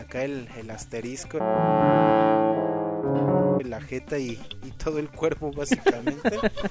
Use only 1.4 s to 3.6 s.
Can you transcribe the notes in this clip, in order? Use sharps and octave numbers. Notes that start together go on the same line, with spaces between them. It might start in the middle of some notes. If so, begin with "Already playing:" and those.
Already playing: A2 F#3
E3
D3
D3
E3
G#2
G#2 C#3
D3
F#3
F#3